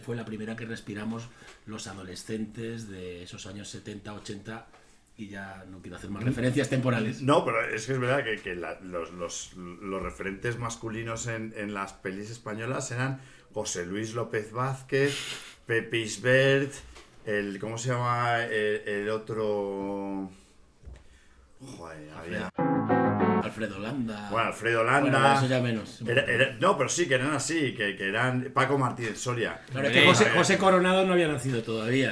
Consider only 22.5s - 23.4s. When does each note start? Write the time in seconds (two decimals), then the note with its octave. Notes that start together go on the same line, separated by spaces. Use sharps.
22.58 C#3 E3 C4
22.74 A2
22.89 E3 C4 F#4
23.04 G#2
23.20 F#3 A3